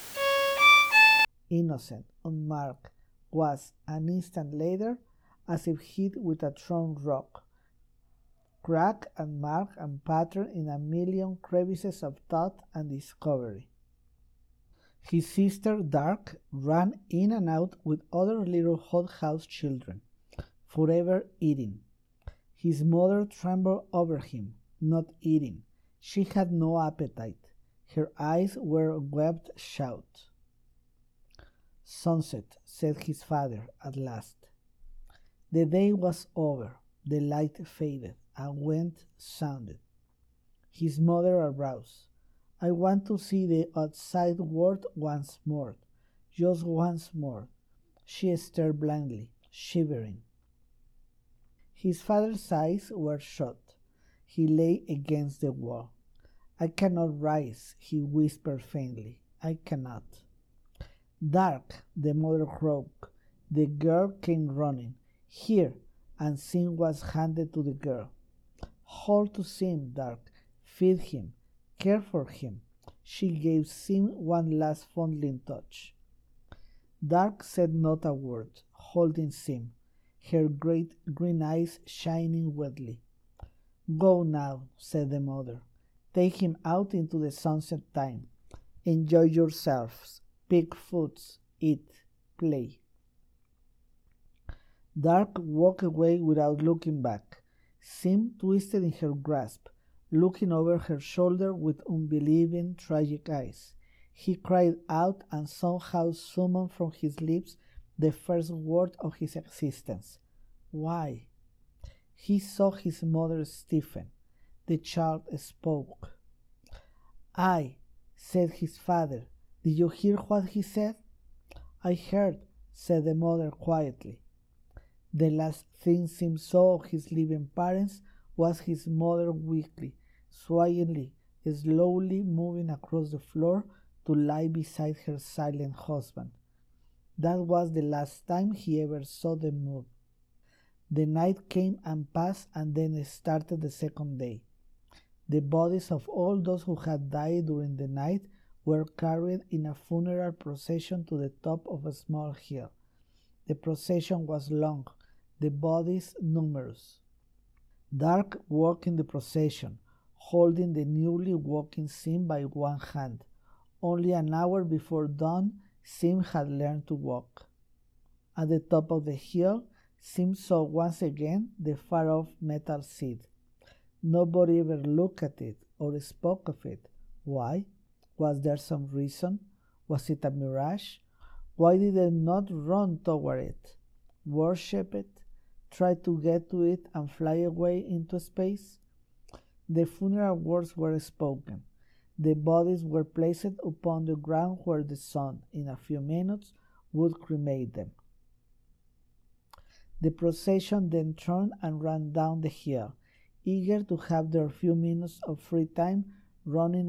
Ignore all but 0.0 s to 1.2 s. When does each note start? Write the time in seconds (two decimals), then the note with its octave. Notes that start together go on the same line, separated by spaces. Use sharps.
0.16 C#5
0.59 D6
0.92 A5